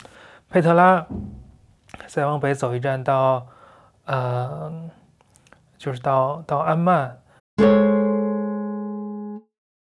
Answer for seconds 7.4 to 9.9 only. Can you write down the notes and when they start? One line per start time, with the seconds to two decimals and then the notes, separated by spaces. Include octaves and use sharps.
7.58 G#3 A4 C5 C#5